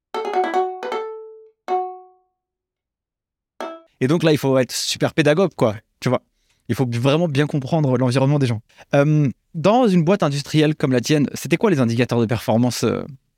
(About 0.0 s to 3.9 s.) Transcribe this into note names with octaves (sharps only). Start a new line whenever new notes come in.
A4
G#4
F#4
E4
F#4
B4
A4
F#4
E4